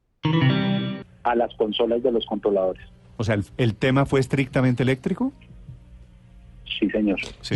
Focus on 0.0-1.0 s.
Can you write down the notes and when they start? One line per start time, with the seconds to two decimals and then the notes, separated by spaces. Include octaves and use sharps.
0.25 D#3
0.33 E3
0.41 C3
0.50 G3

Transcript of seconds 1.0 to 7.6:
a las consolas de los controladores. O sea, ¿el, el tema fue estrictamente eléctrico? Sí, señor. Sí.